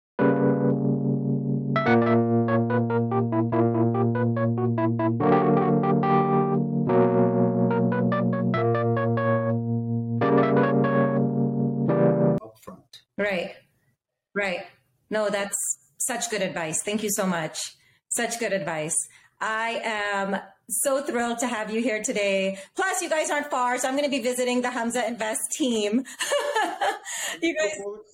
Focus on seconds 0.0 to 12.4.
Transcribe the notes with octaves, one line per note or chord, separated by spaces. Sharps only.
C#3 G3 A#3 B4
E5
A#2 A#3 F#5
D5
E5
C#5
B4
A#4
G4
E4
A#2 A#3 E4
E4
G4
B4
C#5
F#4
E4
E4
D3 F#3 A#3 F#4
G4
F#4
G4
F#4
G4
G4
B2 F#3 A#3
A#4
B4
D5
C#5
A#2 A#3 E5
D5
C#5
C#5
C#3 G3 A#3 D5
D5
E5
B4
C#5
C#5
C#3 E3 G3 A#3 D5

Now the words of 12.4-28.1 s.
upfront. Right, right. No, that's such good advice. Thank you so much. Such good advice. I am so thrilled to have you here today. Plus, you guys aren't far, so I'm going to be visiting the Hamza Invest team. you guys,